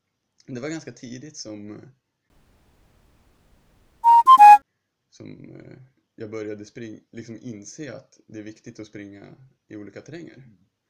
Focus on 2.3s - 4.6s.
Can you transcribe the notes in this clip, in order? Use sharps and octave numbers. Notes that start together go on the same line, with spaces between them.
A#5
C6
G#5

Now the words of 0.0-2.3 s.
det var ganska tidigt som,